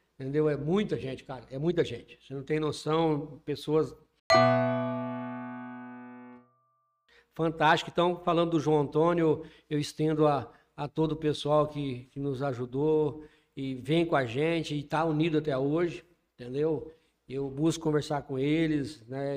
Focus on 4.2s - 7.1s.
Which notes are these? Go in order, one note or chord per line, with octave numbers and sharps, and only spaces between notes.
B2 E5 F#5 D6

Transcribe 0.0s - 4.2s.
Entendeu? É muita gente, cara. É muita gente. Você não tem noção, pessoas